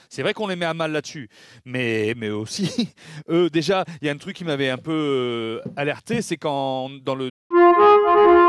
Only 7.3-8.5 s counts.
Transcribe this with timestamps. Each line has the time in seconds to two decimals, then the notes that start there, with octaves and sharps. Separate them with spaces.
7.53 F4
7.78 G#4
8.04 F4
8.15 G#4
8.25 F4